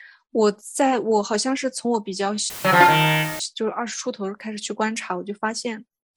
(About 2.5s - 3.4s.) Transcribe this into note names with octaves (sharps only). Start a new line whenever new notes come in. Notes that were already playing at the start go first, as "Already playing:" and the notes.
F#3
F3
F4
D#3